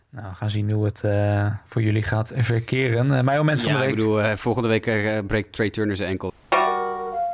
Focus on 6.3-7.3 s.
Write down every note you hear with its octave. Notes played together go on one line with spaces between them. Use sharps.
G3 F#4 E5
A#4
F5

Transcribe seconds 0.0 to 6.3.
Nou, we gaan zien hoe het uh, voor jullie gaat verkeren. mijn moment van ja, de week... ik bedoel, volgende week breekt Trey Turner zijn enkel.